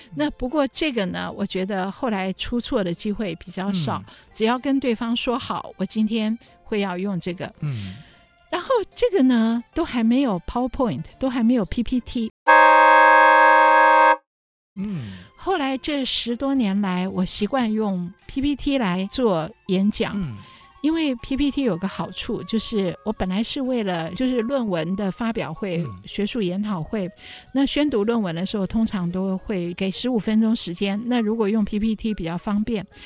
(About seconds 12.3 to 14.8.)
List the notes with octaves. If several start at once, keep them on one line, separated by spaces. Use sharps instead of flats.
D#4 C5 C#5 G#5